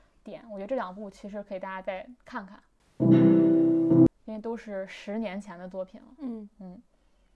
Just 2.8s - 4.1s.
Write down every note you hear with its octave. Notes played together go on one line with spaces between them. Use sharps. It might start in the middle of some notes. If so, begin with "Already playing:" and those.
C3 E3 G3
C3 E3